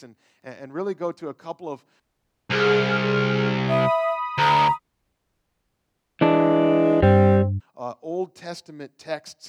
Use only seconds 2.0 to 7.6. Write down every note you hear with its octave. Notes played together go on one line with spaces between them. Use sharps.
C2 G#4 F6
E5 B5 D#6
D2 A#5
E3 G#3 D4
G2 G3 C4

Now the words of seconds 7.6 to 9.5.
uh, Old Testament texts.